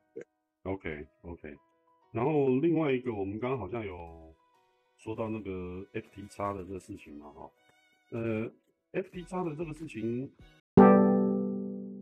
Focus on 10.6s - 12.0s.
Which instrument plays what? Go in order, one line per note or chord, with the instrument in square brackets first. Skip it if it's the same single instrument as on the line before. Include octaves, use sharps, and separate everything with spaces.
[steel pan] G3 B3 G4 A4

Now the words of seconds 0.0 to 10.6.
对，OK OK，然后另外一个我们刚刚好像有 说到那个 FT 叉的这个事情嘛，哈，呃，FT 叉的这个事情